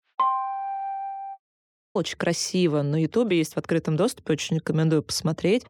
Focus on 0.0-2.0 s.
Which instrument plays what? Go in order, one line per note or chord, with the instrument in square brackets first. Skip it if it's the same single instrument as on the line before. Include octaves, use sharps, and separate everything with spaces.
[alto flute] G5 [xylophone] C6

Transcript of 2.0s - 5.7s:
Очень красиво. На Ютубе есть в открытом доступе. Очень рекомендую посмотреть.